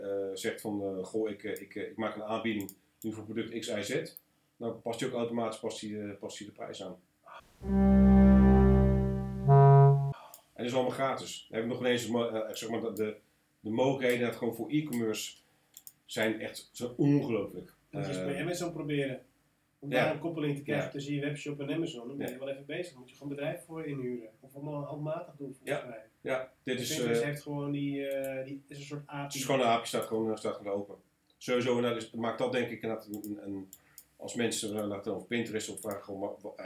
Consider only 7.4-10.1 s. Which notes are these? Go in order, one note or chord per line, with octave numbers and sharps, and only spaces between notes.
C2 G3
C#3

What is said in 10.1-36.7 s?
En dat is allemaal gratis. Dan heb ik nog ineens zeg maar, de, de, de mogelijkheden dat gewoon voor e-commerce zijn echt zo ongelooflijk. Moet je eens Eh, bij Amazon proberen. Om daar een koppeling te krijgen tussen je webshop en Amazon. Dan ben je wel even bezig. Dan moet je gewoon bedrijf voor inhuren. Of allemaal handmatig doen volgens mij. ja, dit is, Pinterest eh, heeft gewoon die, eh, die is een soort API. het is gewoon een aapje, staat gewoon, staat gewoon open. Sowieso, nou, dus, maakt dat denk ik inderdaad een, een, als mensen laten over Pinterest of vragen gewoon,